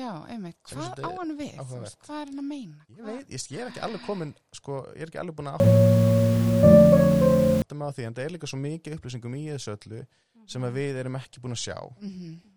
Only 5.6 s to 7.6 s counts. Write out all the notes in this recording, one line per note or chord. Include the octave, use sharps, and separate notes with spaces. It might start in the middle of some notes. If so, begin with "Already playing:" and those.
Already playing: A2 F3 A#3 C#5
F2 D3 F3 A3 D5
C#5
C5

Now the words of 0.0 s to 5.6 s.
Já, einmitt. Hvað á hann við? Veist, Hvað er hann að meina? Ég veit, ég, ég er ekki alveg komin, sko, ég er ekki alveg búin að